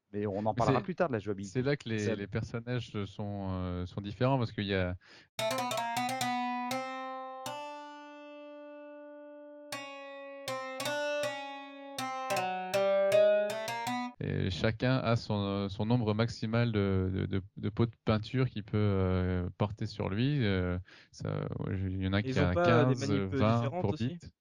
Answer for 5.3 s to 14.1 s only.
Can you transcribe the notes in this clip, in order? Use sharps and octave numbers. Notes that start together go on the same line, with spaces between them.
A3
C4
B3
A3
A#3
B3
C4
B3
C4
D4
C#4
C4
C#4
D4
C#4
C4
G3
F#3
G3
G#3
A3
A#3
B3